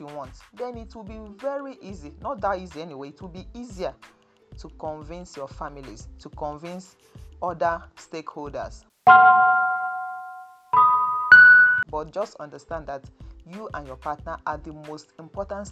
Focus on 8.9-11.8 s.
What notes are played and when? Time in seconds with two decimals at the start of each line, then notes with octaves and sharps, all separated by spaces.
9.07 F#5 C6 F6
10.73 B5 D#6
11.32 F#6